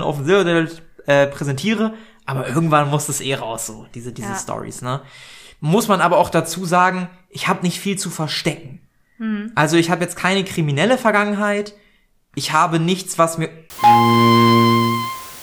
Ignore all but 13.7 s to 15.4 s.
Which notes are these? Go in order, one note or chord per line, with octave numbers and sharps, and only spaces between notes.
A#2 G#5 C6